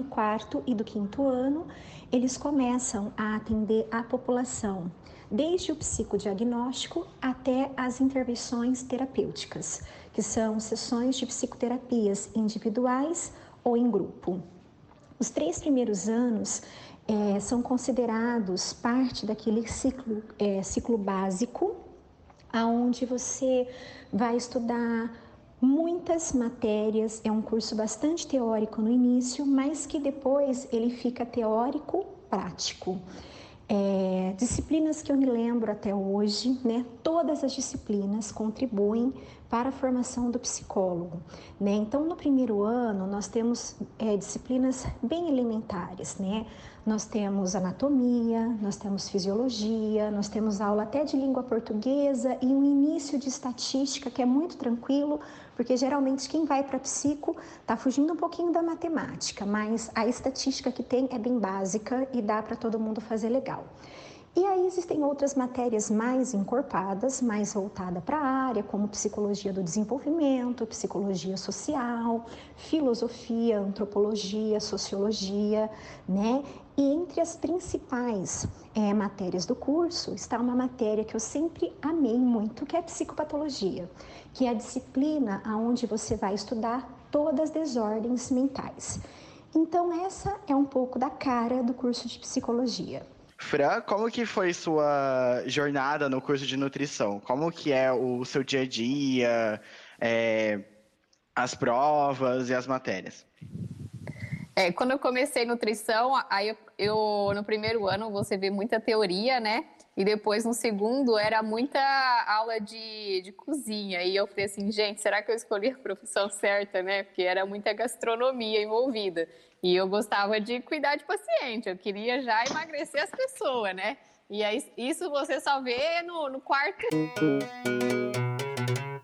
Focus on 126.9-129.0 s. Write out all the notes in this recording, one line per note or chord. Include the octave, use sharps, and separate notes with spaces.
D#3 B3
D#3 G#3
C#3
B3
B2 G#3
B3
G#3
B2
C#3
B2
B2
C#3